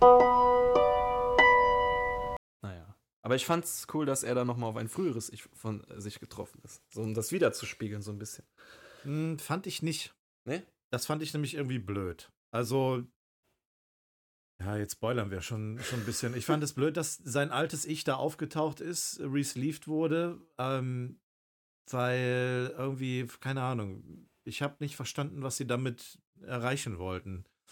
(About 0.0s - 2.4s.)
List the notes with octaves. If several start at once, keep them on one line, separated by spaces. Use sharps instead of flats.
B3
B5
D5
B5